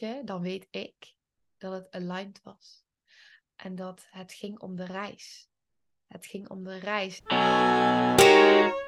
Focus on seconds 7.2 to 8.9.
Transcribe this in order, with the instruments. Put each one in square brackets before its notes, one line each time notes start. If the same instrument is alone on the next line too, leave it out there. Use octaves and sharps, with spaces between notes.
[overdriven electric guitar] B2 F#3 [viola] A4 G#5
[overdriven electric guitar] G#3 [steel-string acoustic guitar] D#4 G4 [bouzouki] F#4 A#4 [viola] C#5